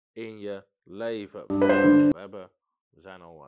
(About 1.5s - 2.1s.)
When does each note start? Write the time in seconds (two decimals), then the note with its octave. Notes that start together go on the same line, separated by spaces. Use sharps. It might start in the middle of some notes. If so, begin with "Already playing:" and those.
Already playing: G2
1.62 B4
1.69 C5
1.84 D3